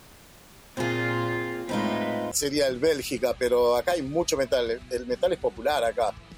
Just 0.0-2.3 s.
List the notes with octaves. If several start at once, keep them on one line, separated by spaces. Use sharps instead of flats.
A#2 C4 F4 G#4
A2 G#3 C4 D#4 F4 B4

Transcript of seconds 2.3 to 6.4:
sería el Bélgica, pero acá hay mucho metal, el metal es popular acá.